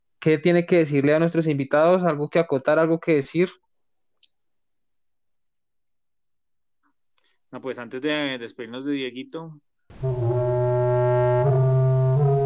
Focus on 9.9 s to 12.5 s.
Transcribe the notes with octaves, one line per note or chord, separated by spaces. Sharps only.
C3
B2
A#2
B2
C#3
C3
D3
C#3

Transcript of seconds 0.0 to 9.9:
¿qué tiene que decirle a nuestros invitados? ¿Algo que acotar, algo que decir? No, pues antes de despedirnos de Dieguito,